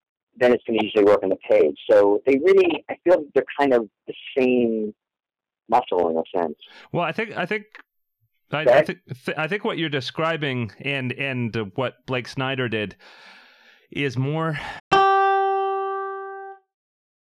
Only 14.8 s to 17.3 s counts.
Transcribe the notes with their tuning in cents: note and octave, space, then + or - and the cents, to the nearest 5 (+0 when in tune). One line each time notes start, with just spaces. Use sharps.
G4 -10